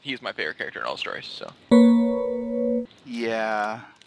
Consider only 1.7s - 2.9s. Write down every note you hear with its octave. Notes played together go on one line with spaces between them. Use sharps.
A#3 B4 C#5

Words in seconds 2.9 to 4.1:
Yeah.